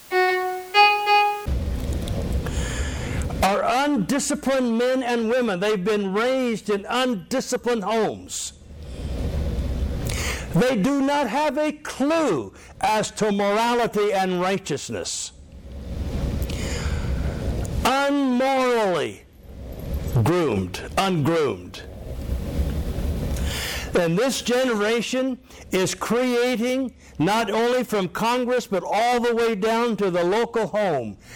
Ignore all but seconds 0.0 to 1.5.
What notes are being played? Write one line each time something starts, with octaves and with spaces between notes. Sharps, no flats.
F#4
G#4
G#4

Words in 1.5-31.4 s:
are undisciplined men and women. They've been raised in undisciplined homes. They do not have a clue as to morality and righteousness unmorally groomed, ungroomed. And this generation is creating, not only from Congress, but all the way down to the local home,